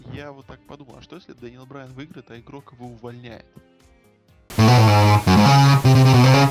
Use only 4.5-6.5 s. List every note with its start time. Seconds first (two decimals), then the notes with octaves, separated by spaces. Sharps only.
4.59 A2
4.68 B2
4.78 A2
4.87 G#2
5.27 F#2
5.37 G#2
5.46 C#3
5.85 C3
5.95 C3
6.05 C3
6.14 B2
6.24 C3
6.34 C#3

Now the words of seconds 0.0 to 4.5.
я вот так подумал, а что если Дэниел Брайан выиграет, а игрок его увольняет?